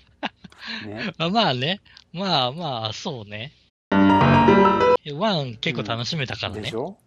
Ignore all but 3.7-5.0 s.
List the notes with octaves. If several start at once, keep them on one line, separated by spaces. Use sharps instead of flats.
G2
A#5
F#1
A#5
G3
E6
B4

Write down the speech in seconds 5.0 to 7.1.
ワン結構楽しめたからねでし。ょ？